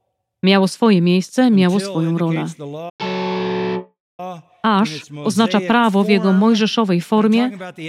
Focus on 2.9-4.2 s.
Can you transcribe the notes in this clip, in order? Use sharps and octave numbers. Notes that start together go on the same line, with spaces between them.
F#3 A4